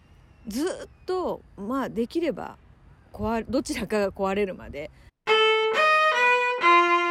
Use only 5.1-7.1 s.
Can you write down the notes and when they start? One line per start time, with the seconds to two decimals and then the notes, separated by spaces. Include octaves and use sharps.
5.27 A4
5.74 D#5
6.14 B4
6.60 F4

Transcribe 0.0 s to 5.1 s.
ずっとまあできれば壊どちらかが壊れるまで、